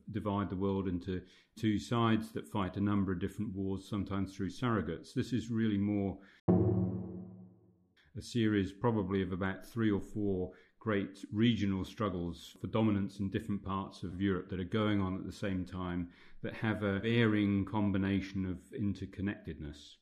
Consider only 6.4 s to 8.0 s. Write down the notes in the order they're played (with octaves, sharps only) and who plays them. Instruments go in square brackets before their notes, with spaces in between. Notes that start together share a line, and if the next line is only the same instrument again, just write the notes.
[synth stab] F#2 A2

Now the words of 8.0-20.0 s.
a series probably of about three or four great regional struggles for dominance in different parts of Europe that are going on at the same time that have a varying combination of interconnectedness.